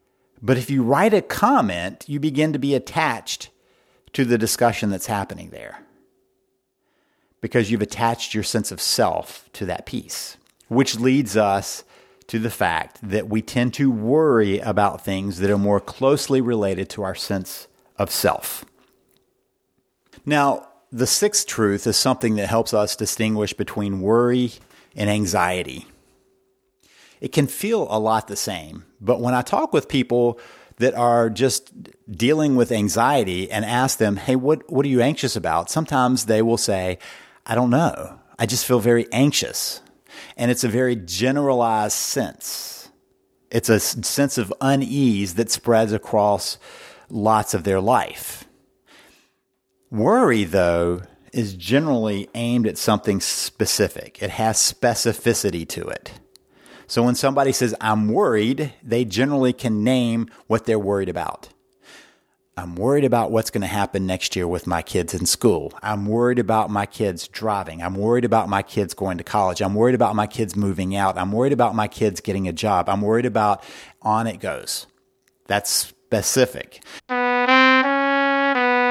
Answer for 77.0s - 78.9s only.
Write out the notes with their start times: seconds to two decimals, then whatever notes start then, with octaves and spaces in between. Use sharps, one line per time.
77.10 B3
77.47 C4
77.84 C#4
78.55 B3